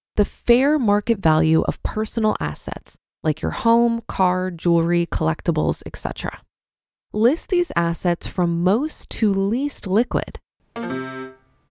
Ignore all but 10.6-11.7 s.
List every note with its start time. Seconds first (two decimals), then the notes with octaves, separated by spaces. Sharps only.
10.76 A#3
10.83 F3
10.90 C3